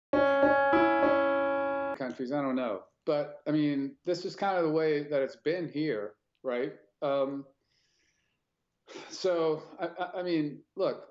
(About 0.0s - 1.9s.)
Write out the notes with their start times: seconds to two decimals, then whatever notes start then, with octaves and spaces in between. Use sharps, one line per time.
0.13 C#4
0.43 C#4
0.73 E4
1.03 C#4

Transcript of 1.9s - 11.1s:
countries. I don't know, but I mean, this is kind of the way that it's been here, right? Um, so I, I, mean, look,